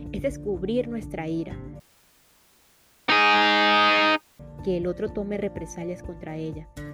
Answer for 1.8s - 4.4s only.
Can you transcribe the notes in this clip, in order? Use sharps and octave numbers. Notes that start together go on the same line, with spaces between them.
D#4 G#4